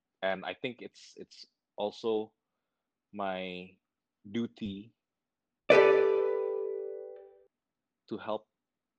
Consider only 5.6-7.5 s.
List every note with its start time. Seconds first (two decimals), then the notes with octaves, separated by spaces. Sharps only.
5.70 G4 A4 B4 D5